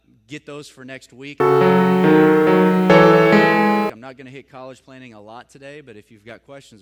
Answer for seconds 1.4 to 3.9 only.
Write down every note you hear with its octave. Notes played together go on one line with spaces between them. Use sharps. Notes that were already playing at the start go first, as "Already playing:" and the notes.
Already playing: C#3 F#4 A4
F#3
D#3
F#3
E3 A4 C#5
G#3